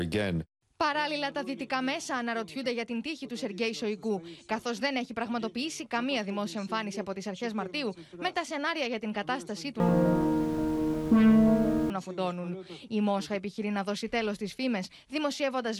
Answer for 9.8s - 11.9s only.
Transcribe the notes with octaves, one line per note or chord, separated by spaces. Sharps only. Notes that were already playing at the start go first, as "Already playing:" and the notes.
Already playing: F3 A#3
D#3
D#4
D#4
D#4
D#4
D#3
D#4
D#3 A3
D#3
A#3
D#4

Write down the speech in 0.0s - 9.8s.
again. Παράλληλα, τα δυτικά μέσα αναρωτιούνται για την τύχη του Σεργέη Σοϊγκού, καθώς δεν έχει πραγματοποιήσει καμία δημόσια εμφάνιση από τις αρχές Μαρτίου, με τα σενάρια για την κατάστασή του